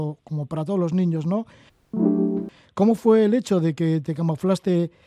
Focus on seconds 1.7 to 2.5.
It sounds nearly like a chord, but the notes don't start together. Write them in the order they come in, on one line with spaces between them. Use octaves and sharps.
A3 F#3 E4 D4 G4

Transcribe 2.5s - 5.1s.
¿Cómo fue el hecho de que te camuflaste